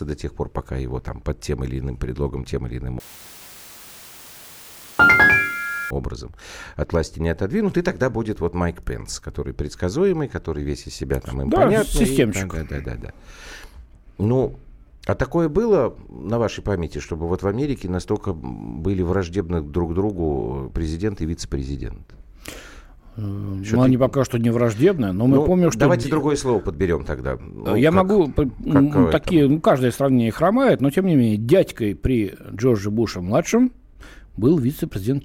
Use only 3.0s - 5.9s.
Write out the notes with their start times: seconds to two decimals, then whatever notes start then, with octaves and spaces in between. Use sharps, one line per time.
4.99 F6
5.09 C7
5.20 G#6
5.30 D7